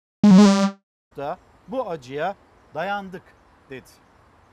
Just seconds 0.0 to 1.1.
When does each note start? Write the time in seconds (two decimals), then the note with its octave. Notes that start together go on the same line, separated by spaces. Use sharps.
0.24 G#3
0.31 F#3
0.38 G#3
0.45 G3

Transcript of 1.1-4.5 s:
da bu acıya dayandık dedi.